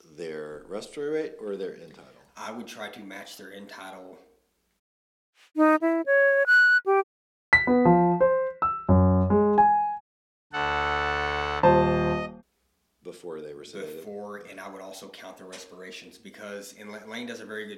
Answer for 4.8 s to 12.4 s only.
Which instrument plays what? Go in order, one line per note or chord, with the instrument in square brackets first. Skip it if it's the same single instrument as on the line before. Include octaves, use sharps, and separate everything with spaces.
[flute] D#4
E4
C#5
F#6
G4
[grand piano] B6
B3
F3
C5
E6
F#2
G#3
G#5
[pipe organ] D2 A4 F#5
[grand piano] D#1 C5 A5 [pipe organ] D#5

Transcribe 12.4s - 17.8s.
before they were sedated? before, and I would also count the respirations because, and Lane does a very good